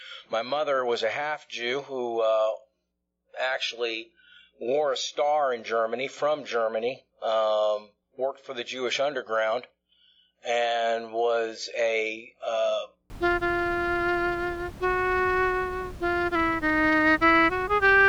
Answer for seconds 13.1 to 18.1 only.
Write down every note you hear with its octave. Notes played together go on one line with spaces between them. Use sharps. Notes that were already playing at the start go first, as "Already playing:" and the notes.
F4
F4
F#4
F4
F4
E4
D#4
E4
F#4
G#4
G4